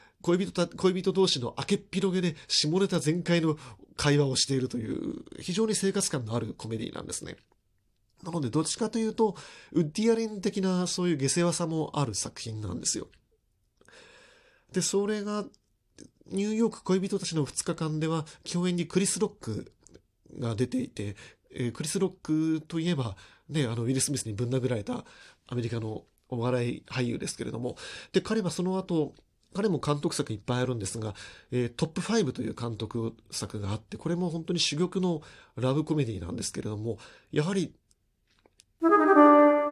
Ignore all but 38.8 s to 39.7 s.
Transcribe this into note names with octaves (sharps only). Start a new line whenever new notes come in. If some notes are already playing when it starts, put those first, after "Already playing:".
E4
G#4
D#4
G4
D4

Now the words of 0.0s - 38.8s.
恋人た、恋人同士の明けっ広げで下ネタ全開の会話をしているという、非常に生活感のあるコメディなんですね。なので、どっちかというと、ウッディアレン的なそういう下世話さもある作品なんですよ。で、それが、ニューヨーク恋人たちの2日間では、共演にクリス・ロック が出ていて、えー、クリス・ロックといえば、ね、あの、ウィル・スミスにぶん殴られたアメリカのお笑い俳優ですけれども、で、彼はその後、彼も監督作いっぱいあるんですが、えー、トップ5という監督作があって、これも本当に珠玉の ラブコメディなんですけれども、やはり、